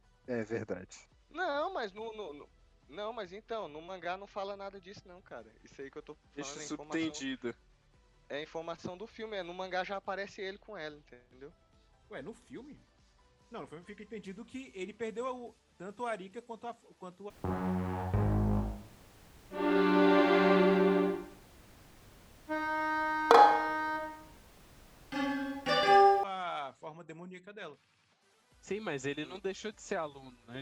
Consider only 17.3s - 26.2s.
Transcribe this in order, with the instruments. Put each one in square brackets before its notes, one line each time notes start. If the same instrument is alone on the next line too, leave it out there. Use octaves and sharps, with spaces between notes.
[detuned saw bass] F#2
[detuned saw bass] G#1 [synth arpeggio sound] G#2
[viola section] F#3 D4 F4 G4
[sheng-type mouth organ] D#4
[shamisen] A#4 G#5
[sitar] C4 C#4
B3 D5
G4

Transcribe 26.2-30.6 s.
a forma demoníaca dela. Sim, mas ele não deixou de ser aluno, né?